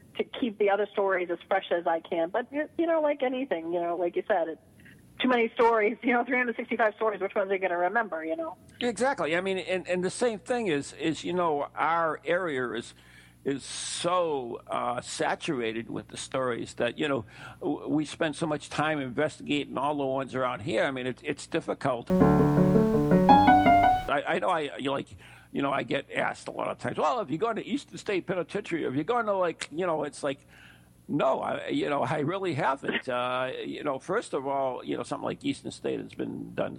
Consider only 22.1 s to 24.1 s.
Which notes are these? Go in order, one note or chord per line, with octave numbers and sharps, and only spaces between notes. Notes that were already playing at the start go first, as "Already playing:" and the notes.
Already playing: F#3
D2
D2
F#3
A3
D3
F#3
G2 G#5
G2 F#5
G2 F5
F#5